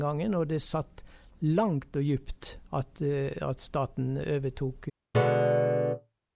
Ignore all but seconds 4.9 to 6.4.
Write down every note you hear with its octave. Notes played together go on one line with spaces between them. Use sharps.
B2 D3 G#3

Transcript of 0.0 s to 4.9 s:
gangen, og det satt langt og djupt at, eh, at staten overtok